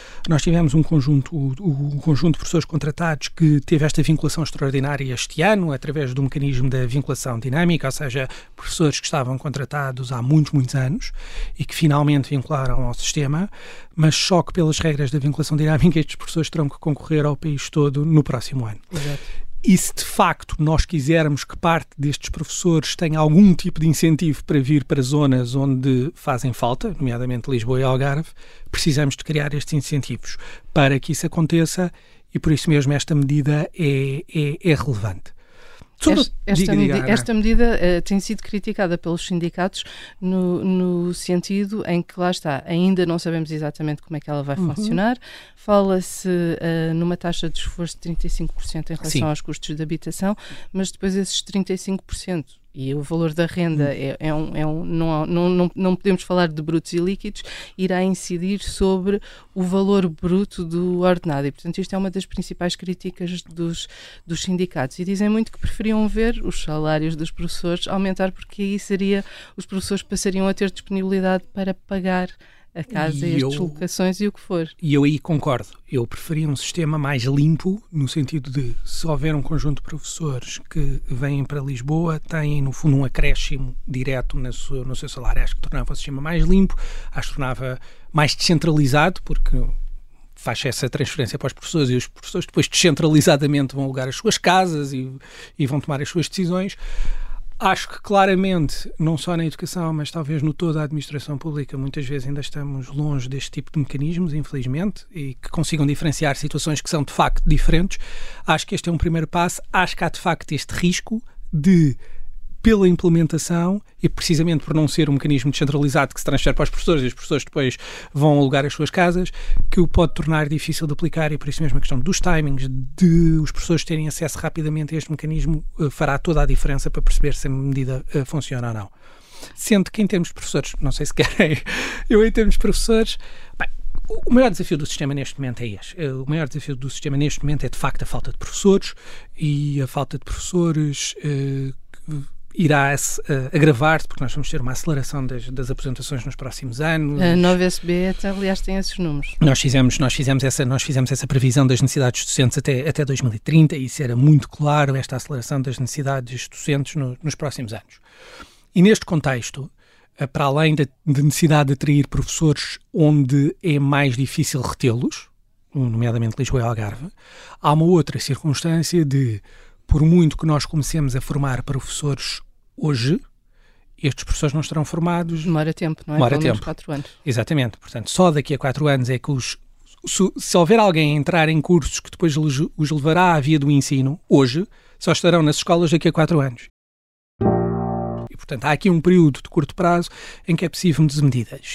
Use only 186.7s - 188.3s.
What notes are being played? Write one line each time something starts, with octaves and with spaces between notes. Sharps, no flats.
A#1 A#2 G4